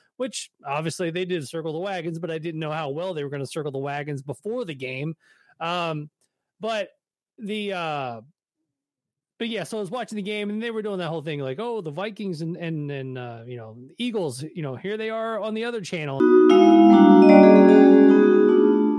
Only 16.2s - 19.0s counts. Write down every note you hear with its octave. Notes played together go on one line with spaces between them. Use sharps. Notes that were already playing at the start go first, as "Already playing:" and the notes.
Already playing: B3 D#4 F#4
G#3 B3 E4 F5
G3 A#3 D4 F#4
D#5
G3 A#3 C#4 F#4 D5
G#4
G#4
G#3 C#4 F#4 G#4
B3 D#4 F#4
A3 D4 F4